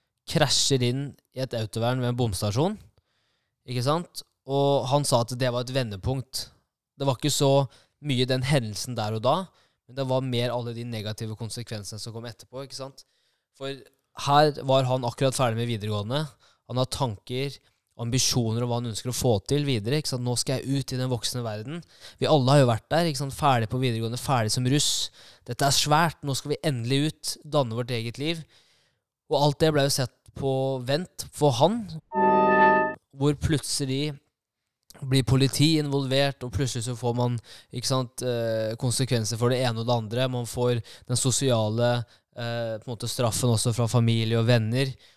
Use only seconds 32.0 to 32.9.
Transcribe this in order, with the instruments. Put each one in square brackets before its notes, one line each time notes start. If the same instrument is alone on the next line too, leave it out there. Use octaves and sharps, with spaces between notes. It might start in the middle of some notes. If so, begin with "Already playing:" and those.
[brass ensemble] G#1 G3 F#4 D#5 A5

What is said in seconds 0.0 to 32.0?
Krasjer inn i et autovern ved en bomstasjon. Ikke sant? Og han sa at det var et vendepunkt. Det var ikke så mye den hendelsen der og da, men det var mer alle de negative konsekvensene som kom etterpå. ikke sant? For her var han akkurat ferdig med videregående. Han har tanker, ambisjoner om hva han ønsker å få til videre. ikke sant? Nå skal jeg ut i den voksne verden. Vi alle har jo vært der. ikke sant? Ferdig på videregående, ferdig som russ. Dette er svært. Nå skal vi endelig ut, danne vårt eget liv. Og alt det ble jo sett på vent for han,